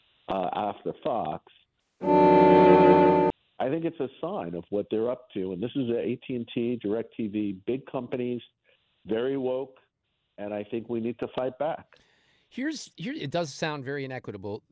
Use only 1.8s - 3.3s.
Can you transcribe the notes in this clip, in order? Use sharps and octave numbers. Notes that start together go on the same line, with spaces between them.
F2 D#3 F#3 D4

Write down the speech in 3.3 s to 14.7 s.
I think it's a sign of what they're up to, and this is AT and T, Directv, big companies, very woke, and I think we need to fight back. Here's here it does sound very inequitable.